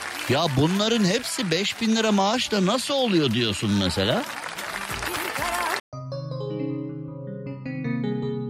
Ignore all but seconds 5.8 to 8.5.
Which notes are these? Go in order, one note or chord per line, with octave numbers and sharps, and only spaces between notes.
C3 D#5
D#3 C#5
C3 C5
G#4
G3 D#4
C#4
C3
D#3
C3
G3
C3 C#4
D#3 C4
C3 A#3
G3 G#4
C3 G#4